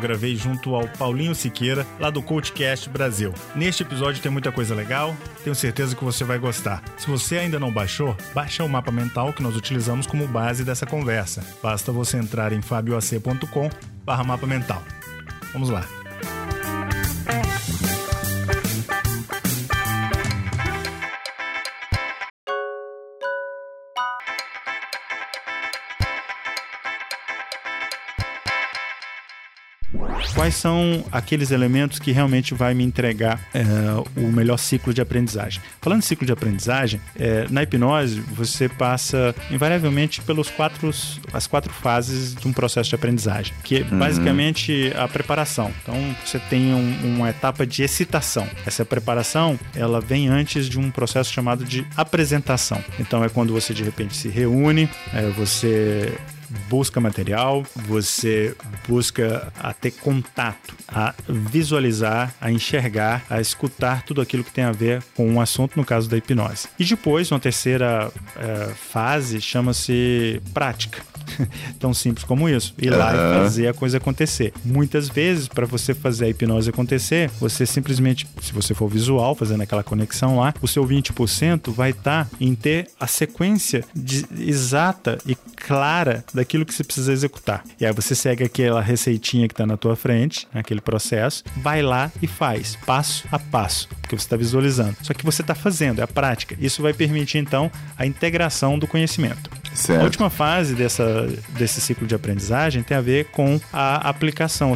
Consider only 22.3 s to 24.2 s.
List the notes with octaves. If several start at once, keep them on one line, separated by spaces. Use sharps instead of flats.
G#4 C#5 F#5 C#6 F#6
C#5 B5 F#6
F#5 B5 D#6 F#6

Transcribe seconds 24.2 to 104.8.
Quais são aqueles elementos que realmente vai me entregar é, o melhor ciclo de aprendizagem. Falando de ciclo de aprendizagem, é, na hipnose você passa invariavelmente pelos quatro, as quatro fases de um processo de aprendizagem, que é uhum. basicamente a preparação. Então você tem um, uma etapa de excitação. Essa preparação ela vem antes de um processo chamado de apresentação. Então é quando você de repente se reúne, é, você busca material, você busca a ter contato, a visualizar, a enxergar, a escutar tudo aquilo que tem a ver com um assunto, no caso da hipnose. E depois, uma terceira é, fase chama-se prática. Tão simples como isso. Ir lá uhum. e fazer a coisa acontecer. Muitas vezes, para você fazer a hipnose acontecer, você simplesmente, se você for visual, fazendo aquela conexão lá, o seu 20% vai estar tá em ter a sequência de, exata e clara daquilo que você precisa executar. E aí você segue aquela receitinha que está na tua frente, aquele processo, vai lá e faz, passo a passo, porque você está visualizando. Só que você está fazendo, é a prática. Isso vai permitir então a integração do conhecimento. Certo. A última fase dessa, desse ciclo de aprendizagem tem a ver com a aplicação, ou